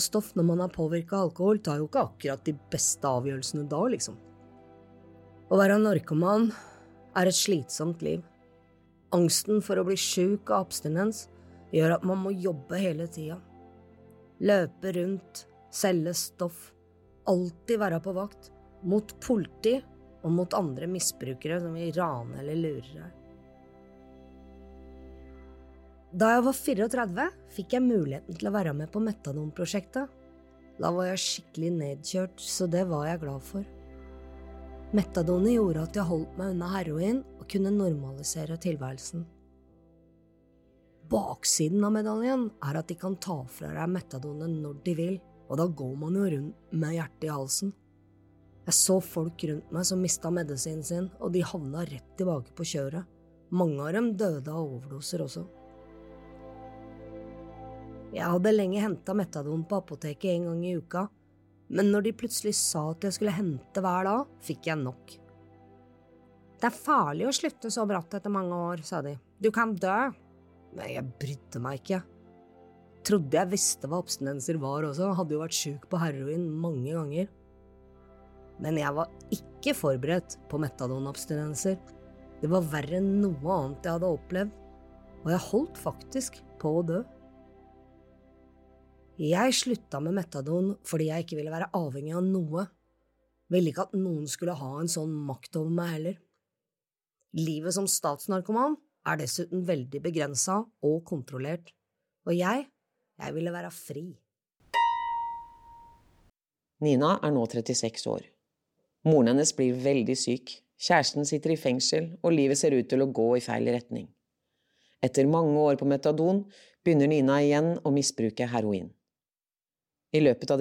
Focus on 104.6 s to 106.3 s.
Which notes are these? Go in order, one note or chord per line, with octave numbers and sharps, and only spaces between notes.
A#5 B5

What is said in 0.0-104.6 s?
stoff når man er påvirka av alkohol, tar jo ikke akkurat de beste avgjørelsene da, liksom. Å være narkoman er et slitsomt liv. Angsten for å bli sjuk av abstinens gjør at man må jobbe hele tida. Løpe rundt, selge stoff, alltid være på vakt, mot politi og mot andre misbrukere som vil rane eller lure deg. Da jeg var 34, fikk jeg muligheten til å være med på metadonprosjektet. Da var jeg skikkelig nedkjørt, så det var jeg glad for. Metadonet gjorde at jeg holdt meg unna heroin og kunne normalisere tilværelsen. Baksiden av medaljen er at de kan ta fra deg metadonet når de vil, og da går man jo rundt med hjertet i halsen. Jeg så folk rundt meg som mista medisinen sin, og de havna rett tilbake på kjøret. Mange av dem døde av overdoser også. Jeg hadde lenge henta metadon på apoteket en gang i uka, men når de plutselig sa at jeg skulle hente hver dag, fikk jeg nok. Det er farlig å slutte så bratt etter mange år, sa de. Du kan dø. Men jeg brydde meg ikke. Trodde jeg visste hva abstinenser var også, hadde jo vært sjuk på heroin mange ganger. Men jeg var ikke forberedt på metadonabstinenser. Det var verre enn noe annet jeg hadde opplevd, og jeg holdt faktisk på å dø. Jeg slutta med metadon fordi jeg ikke ville være avhengig av noe. Ville ikke at noen skulle ha en sånn makt over meg heller. Livet som statsnarkoman er dessuten veldig begrensa og kontrollert, og jeg, jeg ville være fri.